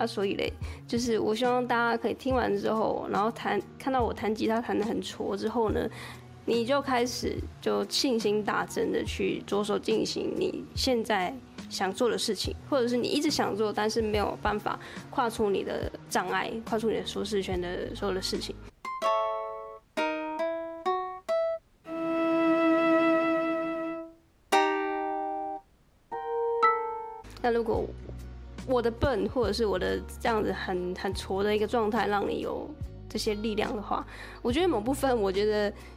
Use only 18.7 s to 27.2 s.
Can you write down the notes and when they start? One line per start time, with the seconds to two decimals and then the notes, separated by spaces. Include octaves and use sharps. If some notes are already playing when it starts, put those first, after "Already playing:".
18.85 C6
19.02 A4 C#5 E5
19.97 D#4 A#4
20.39 E4
20.86 F#4
21.29 E5
21.90 E4 E5
24.52 D#4 G4 A5 A#5
26.12 A#4 G5 C6
26.63 A4 E6 B6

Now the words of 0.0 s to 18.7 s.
所以嘞，就是我希望大家可以听完之后，然后弹看到我弹吉他弹得很挫之后呢，你就开始就信心大增的去着手进行你现在想做的事情，或者是你一直想做但是没有办法跨出你的障碍，跨出你的舒适圈的所有的事情。